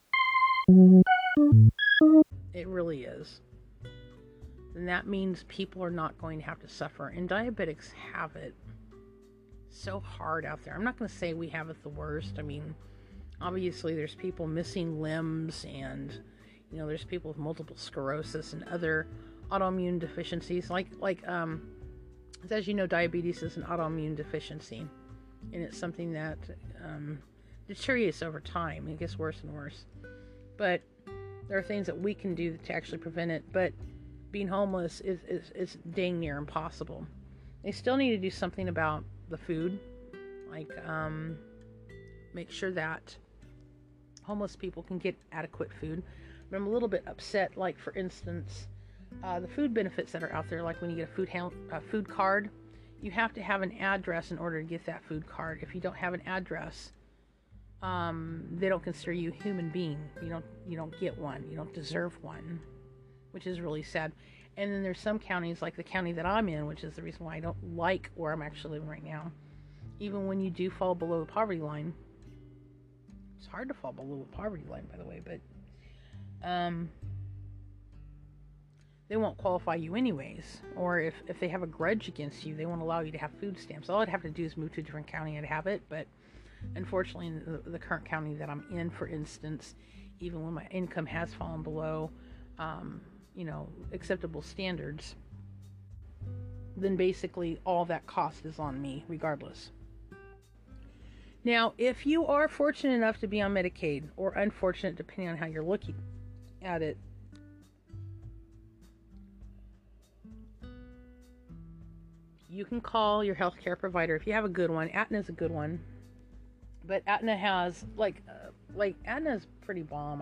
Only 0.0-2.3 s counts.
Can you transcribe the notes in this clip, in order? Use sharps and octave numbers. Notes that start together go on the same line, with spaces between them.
C6
F#3
F#5
D4
A2
G#6
D#4